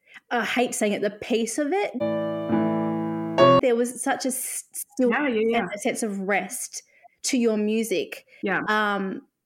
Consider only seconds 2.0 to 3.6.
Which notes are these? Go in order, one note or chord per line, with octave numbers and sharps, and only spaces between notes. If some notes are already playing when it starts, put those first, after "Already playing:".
Already playing: A2 E3 D5
A2 E3
C3 F3 C#5